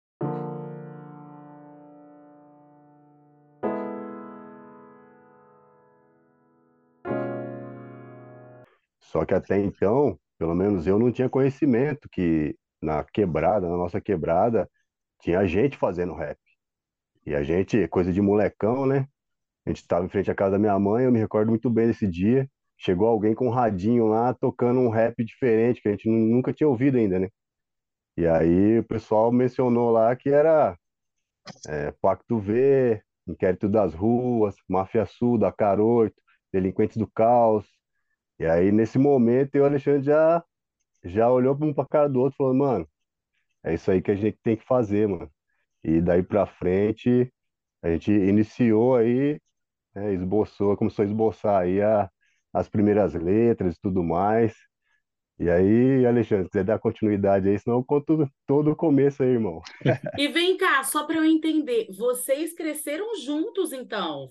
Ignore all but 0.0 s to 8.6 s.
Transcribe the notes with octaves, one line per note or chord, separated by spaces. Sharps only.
D3 F3 A#3
G#3 B3 E4 A4
B2 G#3 C#4 F4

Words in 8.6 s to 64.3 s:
Só que até então, pelo menos eu não tinha conhecimento que na quebrada, na nossa quebrada, tinha gente fazendo rap. E a gente, coisa de molecão, né? A gente estava em frente à casa da minha mãe, eu me recordo muito bem desse dia. Chegou alguém com um radinho lá, tocando um rap diferente, que a gente nunca tinha ouvido ainda, né? E aí o pessoal mencionou lá que era é, Pacto V, Inquérito das Ruas, Máfia Sul, da Caroito, Delinquentes do Caos. E aí, nesse momento, e o Alexandre já, já olhou um pra cara do outro, falando, mano, é isso aí que a gente tem que fazer, mano. E daí pra frente, a gente iniciou aí, né, esboçou, começou a esboçar aí a, as primeiras letras e tudo mais. E aí, Alexandre, se quiser dar continuidade aí, senão eu conto todo o começo aí, irmão. E vem cá, só para eu entender, vocês cresceram juntos, então?